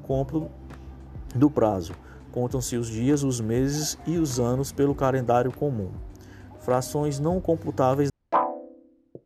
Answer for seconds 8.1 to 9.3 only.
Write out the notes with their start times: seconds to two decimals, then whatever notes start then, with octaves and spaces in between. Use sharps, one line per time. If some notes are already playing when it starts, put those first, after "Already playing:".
8.32 B3 C4 D4 E4